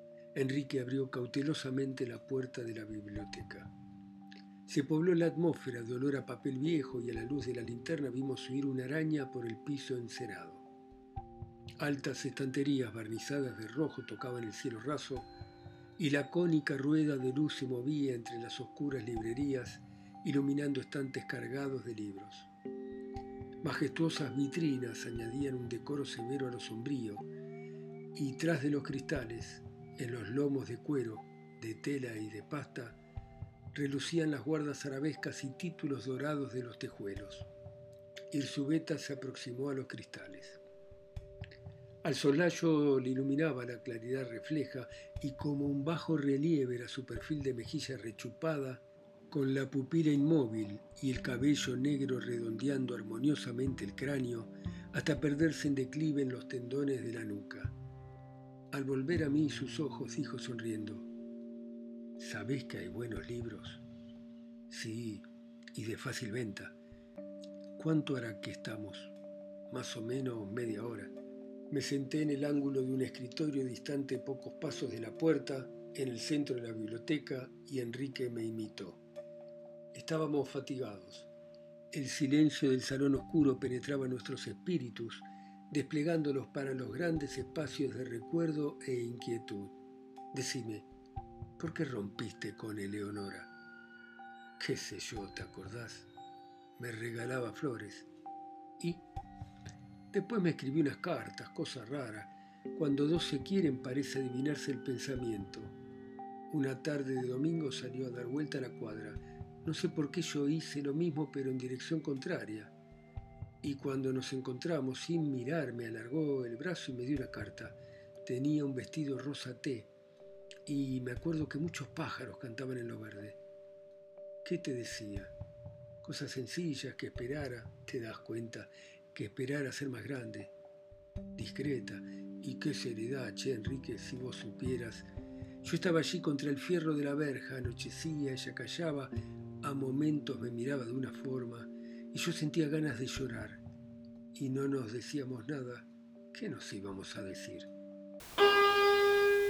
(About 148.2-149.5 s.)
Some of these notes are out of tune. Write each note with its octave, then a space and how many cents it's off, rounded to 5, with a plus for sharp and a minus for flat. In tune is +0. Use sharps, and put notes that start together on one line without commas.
G#4 -45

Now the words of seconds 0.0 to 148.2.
Enrique abrió cautelosamente la puerta de la biblioteca. Se pobló la atmósfera de olor a papel viejo y a la luz de la linterna vimos subir una araña por el piso encerado. Altas estanterías barnizadas de rojo tocaban el cielo raso y la cónica rueda de luz se movía entre las oscuras librerías, iluminando estantes cargados de libros. Majestuosas vitrinas añadían un decoro severo a lo sombrío, y tras de los cristales, en los lomos de cuero, de tela y de pasta, relucían las guardas arabescas y títulos dorados de los tejuelos. Irsubeta se aproximó a los cristales. Al solayo le iluminaba la claridad refleja y como un bajo relieve era su perfil de mejilla rechupada, con la pupila inmóvil y el cabello negro redondeando armoniosamente el cráneo hasta perderse en declive en los tendones de la nuca. Al volver a mí sus ojos dijo sonriendo, ¿Sabés que hay buenos libros? Sí, y de fácil venta. ¿Cuánto hará que estamos? Más o menos media hora. Me senté en el ángulo de un escritorio distante pocos pasos de la puerta, en el centro de la biblioteca, y Enrique me imitó. Estábamos fatigados. El silencio del salón oscuro penetraba nuestros espíritus, desplegándolos para los grandes espacios de recuerdo e inquietud. Decime, ¿por qué rompiste con Eleonora? ¿Qué sé yo, te acordás? Me regalaba flores. ¿Y? Después me escribió unas cartas, cosa rara. Cuando dos se quieren parece adivinarse el pensamiento. Una tarde de domingo salió a dar vuelta a la cuadra. No sé por qué yo hice lo mismo, pero en dirección contraria. Y cuando nos encontramos, sin mirar, me alargó el brazo y me dio una carta. Tenía un vestido rosa té. Y me acuerdo que muchos pájaros cantaban en lo verde. ¿Qué te decía? Cosas sencillas, que esperara, te das cuenta, que esperara ser más grande, discreta. Y qué seriedad, che, Enrique, si vos supieras yo estaba allí contra el fierro de la verja, anochecía, ella callaba, a momentos me miraba de una forma y yo sentía ganas de llorar. Y no nos decíamos nada. ¿Qué nos íbamos a decir?